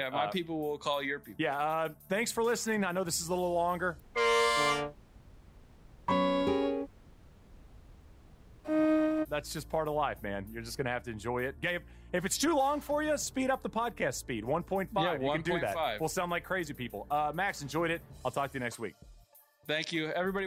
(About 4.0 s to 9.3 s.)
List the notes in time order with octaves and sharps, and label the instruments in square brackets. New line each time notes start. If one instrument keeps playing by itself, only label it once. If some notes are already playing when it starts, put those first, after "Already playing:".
[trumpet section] A#3 D5 [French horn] A#4 [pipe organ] C6
[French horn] D3
[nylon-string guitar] F#3 B3 [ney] C#4 [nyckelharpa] C#5 [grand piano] B5 C#6
[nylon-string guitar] G4 G#4 A#4
[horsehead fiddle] D#4